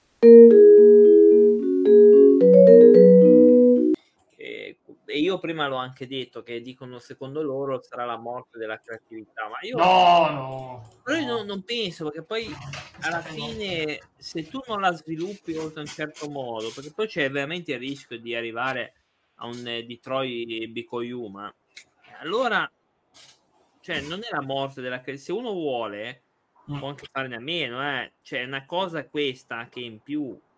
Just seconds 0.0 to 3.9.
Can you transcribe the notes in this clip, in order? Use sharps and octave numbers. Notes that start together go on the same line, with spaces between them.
A#3 A#4
E4 G#4
A#3
E4
A#3
C#4 F#4
A#3 G#4
C#4 F#4
F#3 B4
C#5
B3 D#4 A#4
G#4
F#3 B4
B3 D#4
B3
D#4 F#4